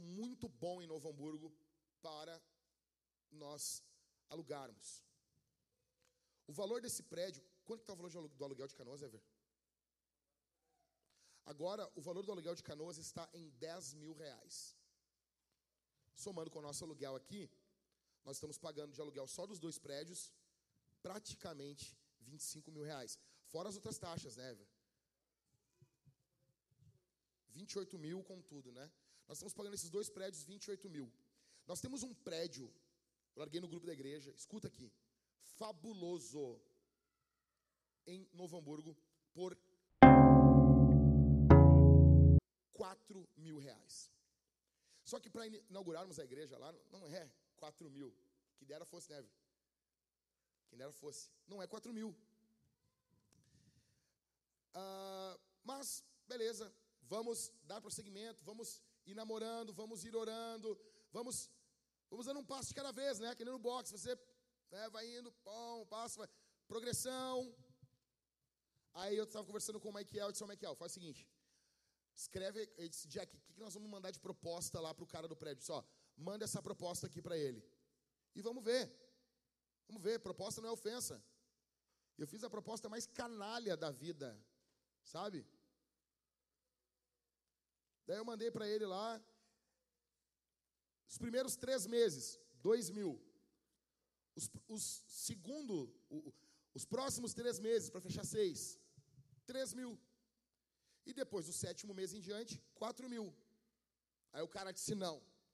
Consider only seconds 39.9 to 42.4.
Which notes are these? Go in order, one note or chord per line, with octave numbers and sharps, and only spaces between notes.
D2 C#3 C4
E2 C#3